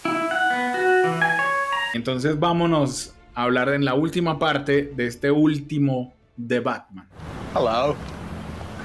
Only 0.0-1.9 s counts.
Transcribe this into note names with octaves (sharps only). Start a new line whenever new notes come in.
E4
F#5
B3
F#4
E3
G#5
C#5
A#5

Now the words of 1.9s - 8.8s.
entonces vámonos a hablar en la última parte de este último de Batman. Hello.